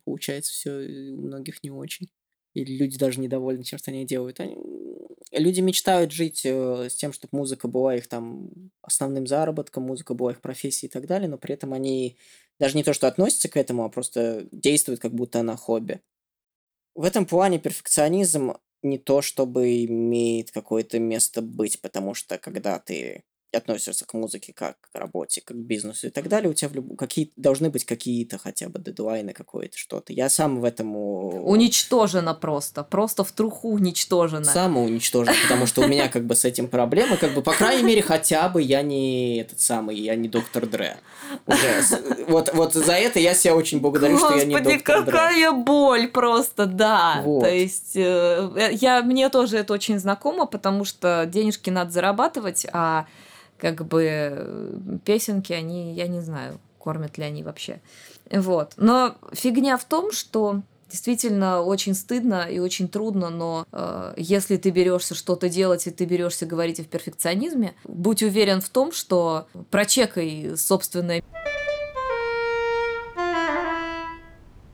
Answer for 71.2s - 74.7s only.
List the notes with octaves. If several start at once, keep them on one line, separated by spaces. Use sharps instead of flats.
E5
D5
D5
D5
C5
A#4
F4
E4
D4
F4
E4